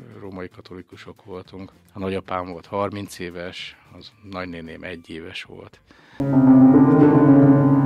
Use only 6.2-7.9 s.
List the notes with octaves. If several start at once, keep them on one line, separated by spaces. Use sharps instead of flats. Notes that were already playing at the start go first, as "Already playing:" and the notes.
Already playing: C#3
C3
C3
C#3
D3
D#3
D3
C#3
C#3
C#3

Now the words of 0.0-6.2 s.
római katolikusok voltunk. A nagyapám volt 30 éves, az nagynéném egy éves volt